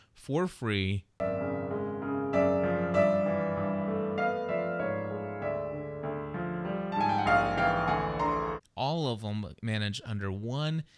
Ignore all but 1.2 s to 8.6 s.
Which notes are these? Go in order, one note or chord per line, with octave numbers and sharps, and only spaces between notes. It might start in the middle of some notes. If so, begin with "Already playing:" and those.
Already playing: G#1 F#2 D5 E5
C#3
G#3
C#3
F#2 D5 E5
F3
G2 D5 E5
E3
G2
A3
B3 D#5 F5
F3 D5 E5
G#2 C#5 D#5
G#3
D2 D5 E5
D3
D2
F3
G3
A5
G#2 G#5
G5
F#5
A#1 D#5 F5
E3 F5 G5
D2 F#5 G#5
D3 A#5 C6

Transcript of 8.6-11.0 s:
All of them managed under one